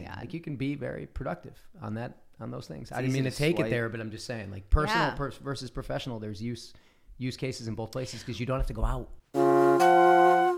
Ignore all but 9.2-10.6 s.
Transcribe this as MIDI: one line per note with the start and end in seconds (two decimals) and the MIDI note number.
9.35 9.78 49
9.35 10.54 65
9.80 10.43 53
9.80 10.49 78